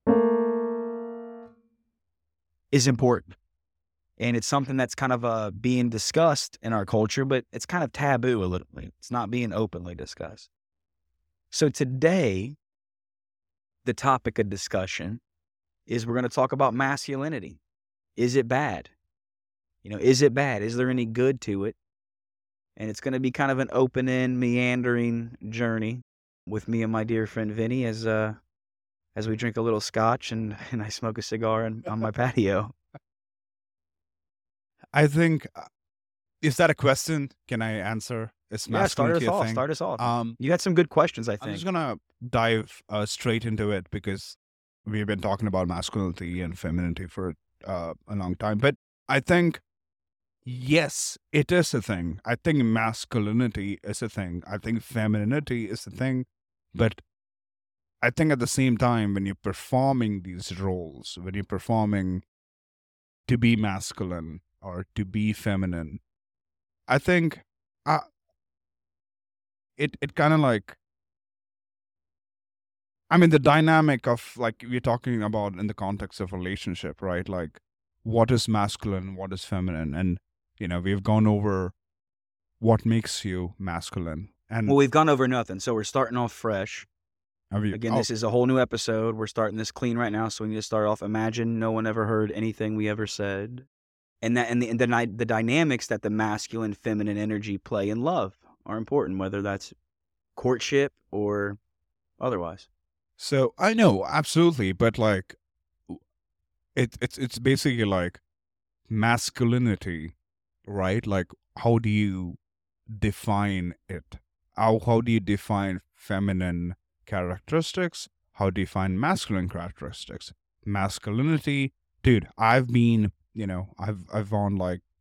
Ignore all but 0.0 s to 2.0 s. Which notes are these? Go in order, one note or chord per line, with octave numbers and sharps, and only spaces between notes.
A3 A#3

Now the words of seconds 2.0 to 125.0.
is important. And it's something that's kind of uh, being discussed in our culture, but it's kind of taboo a little bit. It's not being openly discussed. So today, the topic of discussion is we're going to talk about masculinity. Is it bad? You know, is it bad? Is there any good to it? And it's going to be kind of an open end, meandering journey with me and my dear friend Vinny as uh as we drink a little scotch and, and I smoke a cigar on, on my patio. I think, uh, is that a question? Can I answer? Is Yeah, start us off. thing? Start us off. Um, you had some good questions, I think I'm just gonna dive uh, straight into it because we've been talking about masculinity and femininity for uh, a long time. But I think, yes, it is a thing. I think masculinity is a thing. I think femininity is a thing. But I think at the same time, when you're performing these roles, when you're performing to be masculine or to be feminine, I think uh, it it kind of like I mean the dynamic of like we're talking about in the context of relationship, right? Like what is masculine, what is feminine, and you know we've gone over what makes you masculine. And well, we've gone over nothing, so we're starting off fresh. Have you- Again, oh, this is a whole new episode. We're starting this clean right now, so we need to start off. Imagine no one ever heard anything we ever said, and that and the and the, the dynamics that the masculine, feminine energy play in love are important, whether that's courtship or otherwise. So I know absolutely, but like, it it's it's basically like masculinity, right? Like, how do you define it? How how do you define feminine characteristics? How do you find masculine characteristics? Masculinity, dude. I've been, you know, I've I've on like